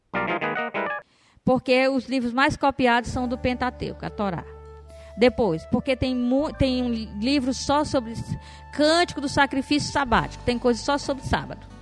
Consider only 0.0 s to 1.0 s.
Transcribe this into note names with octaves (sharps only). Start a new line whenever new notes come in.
B1 G3 F4 A#4 D5 F5
E3 F3 G#3 D#4 F4 G#4
D#3 G#3 A#3 G#4 B4
A#3 D#5 F#5
G3 G#3 E4 A#4 B4
D5 G#5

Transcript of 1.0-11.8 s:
porque os livros mais copiados são do Pentateuco, a Torá. Depois, porque tem, tem um livro só sobre cântico do sacrifício sabático, tem coisa só sobre sábado.